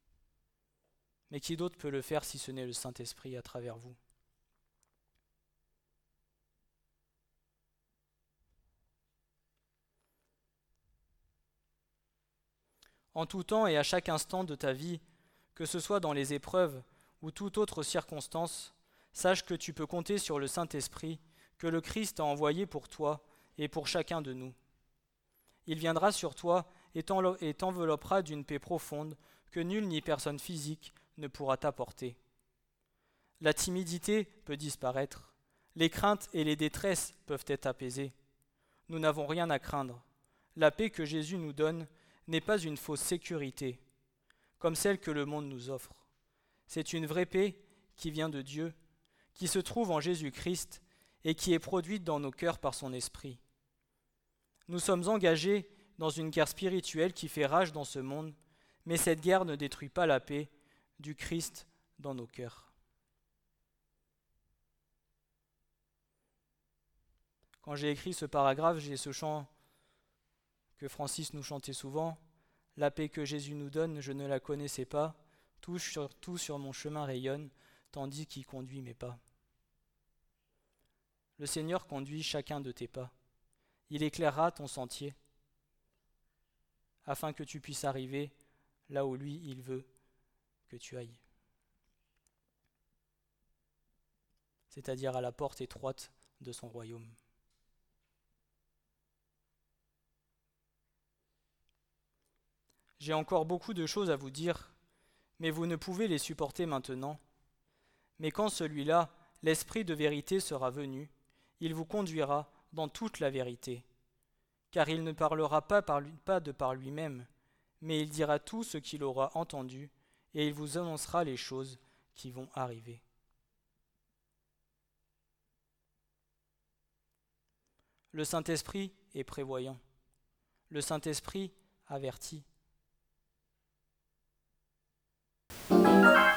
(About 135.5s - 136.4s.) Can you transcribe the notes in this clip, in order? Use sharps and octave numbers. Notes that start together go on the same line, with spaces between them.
F#3 A3 D4 F4 G4
G3 B3 E4 E5 G#5
C#5 D#5 A#5 F6
G5 G#5 C6 C#6 E6 G6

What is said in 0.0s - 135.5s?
Mais qui d'autre peut le faire si ce n'est le Saint-Esprit à travers vous? En tout temps et à chaque instant de ta vie, que ce soit dans les épreuves ou toute autre circonstance, sache que tu peux compter sur le Saint-Esprit que le Christ a envoyé pour toi et pour chacun de nous. Il viendra sur toi et t'enveloppera d'une paix profonde que nul ni personne physique ne pourra t'apporter. La timidité peut disparaître, les craintes et les détresses peuvent être apaisées. Nous n'avons rien à craindre. La paix que Jésus nous donne n'est pas une fausse sécurité, comme celle que le monde nous offre. C'est une vraie paix qui vient de Dieu, qui se trouve en Jésus-Christ et qui est produite dans nos cœurs par son Esprit. Nous sommes engagés dans une guerre spirituelle qui fait rage dans ce monde, mais cette guerre ne détruit pas la paix du Christ dans nos cœurs. Quand j'ai écrit ce paragraphe, j'ai ce chant que Francis nous chantait souvent. La paix que Jésus nous donne, je ne la connaissais pas. Tout sur, mon chemin rayonne, tandis qu'il conduit mes pas. Le Seigneur conduit chacun de tes pas. Il éclairera ton sentier, afin que tu puisses arriver là où lui, il veut que tu ailles. C'est-à-dire à la porte étroite de son royaume. J'ai encore beaucoup de choses à vous dire, mais vous ne pouvez les supporter maintenant. Mais quand celui-là, l'Esprit de vérité, sera venu, il vous conduira dans toute la vérité. Car il ne parlera pas, de par lui-même, mais il dira tout ce qu'il aura entendu, et il vous annoncera les choses qui vont arriver. Le Saint-Esprit est prévoyant. Le Saint-Esprit avertit.